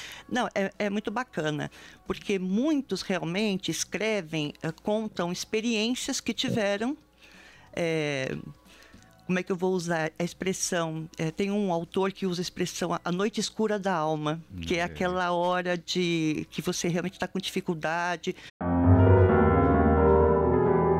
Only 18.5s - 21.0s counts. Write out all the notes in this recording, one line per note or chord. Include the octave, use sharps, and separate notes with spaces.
F2
G1
A#4
F#3 B4
D#2
C#3
D#2
G3 A#4
E2 A4
B2 A4
G#4
E2 G4
G4